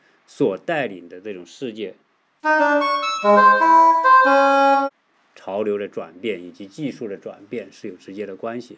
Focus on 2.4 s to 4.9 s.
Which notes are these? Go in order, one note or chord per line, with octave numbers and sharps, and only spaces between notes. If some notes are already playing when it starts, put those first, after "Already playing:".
D#4
D4
C#6
E6
G#3
C5
E4
C5
C#4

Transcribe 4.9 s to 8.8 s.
潮流的转变以及技术的转变是有直接的关系。